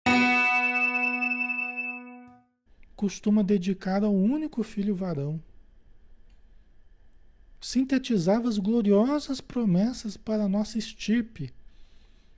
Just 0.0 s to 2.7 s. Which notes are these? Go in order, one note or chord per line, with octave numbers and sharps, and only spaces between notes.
B3 E7